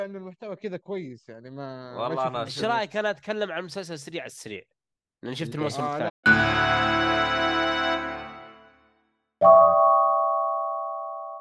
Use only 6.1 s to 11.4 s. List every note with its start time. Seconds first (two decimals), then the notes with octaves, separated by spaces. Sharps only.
6.26 D2 A2 C4 E4 F#5 F#6
9.41 D5 E5 G5 C#6 D#6